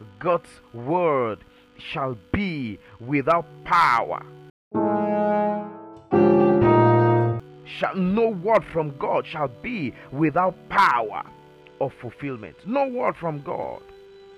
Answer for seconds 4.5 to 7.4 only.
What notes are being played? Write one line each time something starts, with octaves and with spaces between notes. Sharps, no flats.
A2 F3 G#3 A3
C2 G#2 D3 F3 C#4 G4
A#2 A3 A#3 D#4